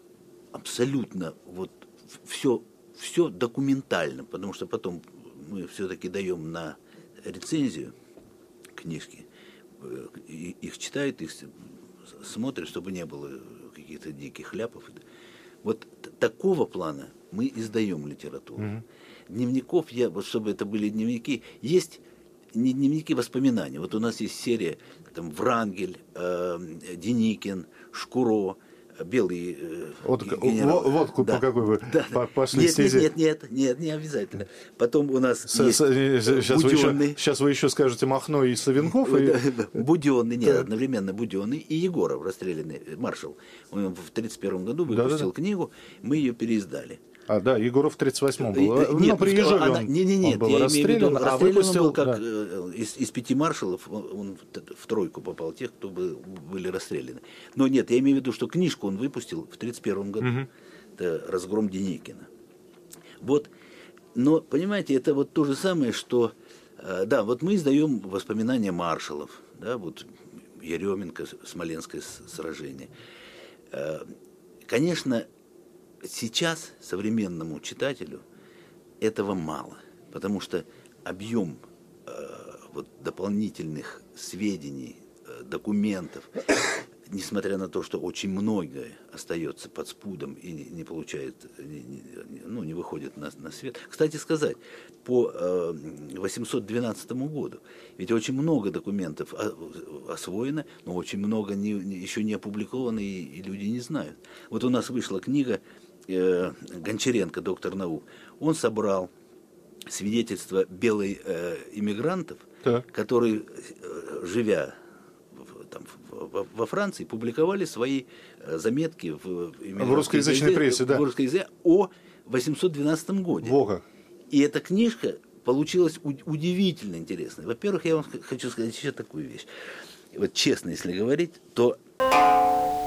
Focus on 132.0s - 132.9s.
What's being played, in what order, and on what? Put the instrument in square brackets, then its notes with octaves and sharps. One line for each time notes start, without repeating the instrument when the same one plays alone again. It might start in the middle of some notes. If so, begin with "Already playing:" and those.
Already playing: [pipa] C4
D3 G#3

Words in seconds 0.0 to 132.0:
абсолютно вот все, все документально, потому что потом мы все-таки даем на рецензию книжки, э, их читают, их смотрят, чтобы не было каких-то диких ляпов. Вот такого плана мы издаем литературу. Угу. Дневников я, вот чтобы это были дневники, есть не дневники воспоминаний. Вот у нас есть серия там Врангель, э, Деникин, Шкуро, белый э, вот, генерал. Водку да. по какой вы да. пошли нет, стези? Нет, нет, нет, нет, не обязательно. Потом у нас с, есть сейчас, Вы еще, сейчас вы еще скажете Махно и Савенков. И... Буденный, нет, одновременно Буденный и Егоров, расстрелянный маршал. Он в 1931 году выпустил да, да, книгу, мы ее переиздали. А, да, Егоров в 38-м был. Нет, ну, при Ежове он, не, не, нет, он был расстрелян, виду, а выпустил... был как да. Э, из, из пяти маршалов, он в тройку попал тех, кто был, были расстреляны. Но нет, я имею в виду, что книжку он выпустил в 31 году. Угу. Это «Разгром Деникина». Вот, но, понимаете, это вот то же самое, что... Э, да, вот мы издаем воспоминания маршалов, да, вот Еременко, Смоленское сражение. Э, конечно, сейчас современному читателю этого мало, потому что объем э, вот, дополнительных сведений, э, документов, несмотря на то, что очень многое остается под спудом и не, не получает, не, ну, не выходит на, на свет. Кстати сказать, по э, 812 году, ведь очень много документов освоено, но очень много не, еще не опубликовано, и, и люди не знают. Вот у нас вышла книга э, Гончаренко, доктор наук, он собрал свидетельства белых э, иммигрантов, да. которые, э, живя там, во Франции, публиковали свои э, заметки в, в русскоязычной прессе, да. в русскоязычной о 812 годе. Бога. И эта книжка получилась удивительно интересной. Во-первых, я вам хочу сказать еще такую вещь. Вот честно, если говорить, то